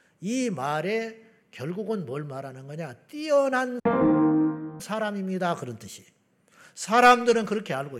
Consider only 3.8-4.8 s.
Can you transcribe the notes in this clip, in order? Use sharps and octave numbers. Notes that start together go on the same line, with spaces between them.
A#3
C4
D#3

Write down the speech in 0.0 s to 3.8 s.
이 말에 결국은 뭘 말하는 거냐? 뛰어난